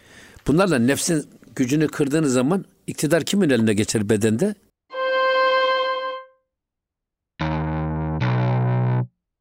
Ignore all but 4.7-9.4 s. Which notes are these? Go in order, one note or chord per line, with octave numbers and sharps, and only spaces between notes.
C5 C6
D#2
B1